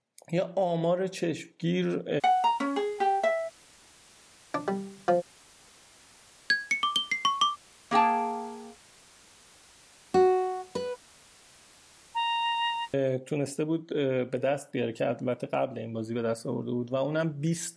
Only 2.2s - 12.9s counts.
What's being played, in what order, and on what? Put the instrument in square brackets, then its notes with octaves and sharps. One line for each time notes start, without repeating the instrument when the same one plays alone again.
[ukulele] F#5
A#5
C#4
G#4
G4
E5
[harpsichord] D4
G3
F3
[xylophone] G#6
C#7
D6
G7
C7
C#6
D6
[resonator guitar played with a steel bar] A#3 G#4 G5 A5
[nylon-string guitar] F#4
B4
[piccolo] A#5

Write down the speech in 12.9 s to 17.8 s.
تونسته بود به دست بیاره که البته قبل این بازی به دست آورده بود و اونم 20